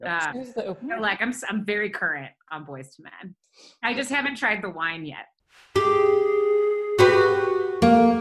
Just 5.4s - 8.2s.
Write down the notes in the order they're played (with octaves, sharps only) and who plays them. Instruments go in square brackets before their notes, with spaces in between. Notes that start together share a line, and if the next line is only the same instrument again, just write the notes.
[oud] G4 [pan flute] G#4
[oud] F#4 G4 B4
[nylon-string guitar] A#3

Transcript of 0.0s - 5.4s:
Uh, like I'm, I'm very current on Boyz II Men. I just haven't tried the wine yet.